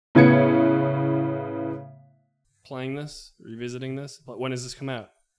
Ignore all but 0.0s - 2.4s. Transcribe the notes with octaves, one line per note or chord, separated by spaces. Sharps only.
A2 C#3 B3 G#6 C#7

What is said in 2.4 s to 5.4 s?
playing this, revisiting this? But when does this come out?